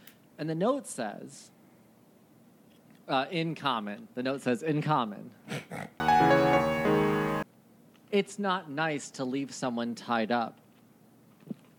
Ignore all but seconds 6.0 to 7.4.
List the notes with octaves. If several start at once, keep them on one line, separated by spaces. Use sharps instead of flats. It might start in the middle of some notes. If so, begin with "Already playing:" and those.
Already playing: D#2 F#5
G#5
C#3 E3
C#5
D#2 C#5
D#3 G#3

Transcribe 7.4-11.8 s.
it's not nice to leave someone tied up.